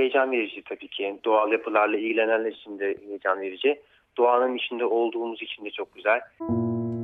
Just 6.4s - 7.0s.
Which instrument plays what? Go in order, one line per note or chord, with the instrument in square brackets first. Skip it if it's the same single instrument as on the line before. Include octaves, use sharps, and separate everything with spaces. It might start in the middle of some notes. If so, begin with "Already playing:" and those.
Already playing: [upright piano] E4
A#2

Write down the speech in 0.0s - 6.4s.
heyecan verici tabii ki. Doğal yapılarla ilgilenenler için de heyecan verici. Doğanın içinde olduğumuz için de çok güzel.